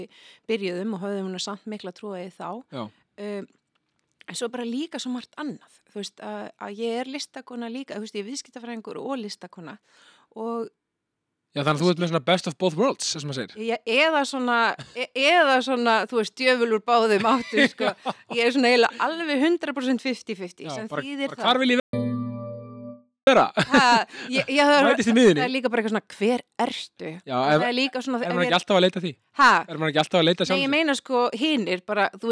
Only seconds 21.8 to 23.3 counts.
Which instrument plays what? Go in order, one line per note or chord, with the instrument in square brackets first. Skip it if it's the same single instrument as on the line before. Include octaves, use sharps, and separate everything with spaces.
[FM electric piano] A#2 G#3 B3 D5 D6